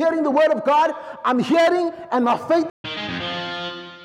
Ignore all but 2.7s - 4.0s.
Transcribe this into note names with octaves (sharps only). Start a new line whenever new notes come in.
D#3
G#3
F2
F3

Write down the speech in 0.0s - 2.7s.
hearing the word of God. I'm hearing and my faith